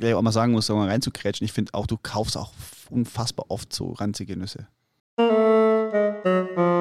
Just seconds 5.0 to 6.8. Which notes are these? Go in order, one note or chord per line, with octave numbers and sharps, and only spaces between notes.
A#3
A3
G#3
F#3
F3